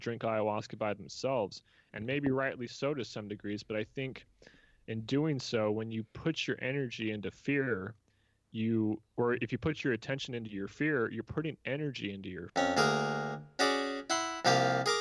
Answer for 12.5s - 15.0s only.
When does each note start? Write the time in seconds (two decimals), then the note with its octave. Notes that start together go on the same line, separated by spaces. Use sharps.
12.56 F2 C#4
12.77 D2 A#3 G#4 A#4
13.59 C#4 F#4 G#4 D5
14.10 E4 F#5 C6
14.45 C2 F3 A#3 G4 F5
14.86 G#4 A#4 D6